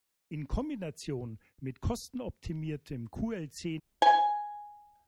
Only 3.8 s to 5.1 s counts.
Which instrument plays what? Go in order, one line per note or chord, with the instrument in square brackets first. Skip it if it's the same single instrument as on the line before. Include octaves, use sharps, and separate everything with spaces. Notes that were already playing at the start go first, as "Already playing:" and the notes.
[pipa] G#5